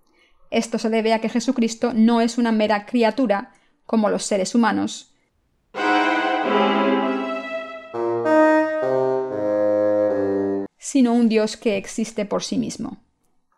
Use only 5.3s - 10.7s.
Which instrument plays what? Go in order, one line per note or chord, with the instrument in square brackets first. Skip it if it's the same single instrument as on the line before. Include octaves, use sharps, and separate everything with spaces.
[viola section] D#4 E4 G#4 C5 F#5 G5
G#3 C4 C#4 E4 G4 G#4
E5
[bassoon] A#2
D#4
C3
G#2
G2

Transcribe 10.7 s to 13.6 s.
sino un Dios que existe por sí mismo.